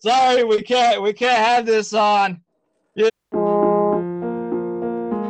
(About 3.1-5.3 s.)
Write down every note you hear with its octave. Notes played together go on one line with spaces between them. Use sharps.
F3 G#3
F3
F3
A#3
F3
A#3
G#3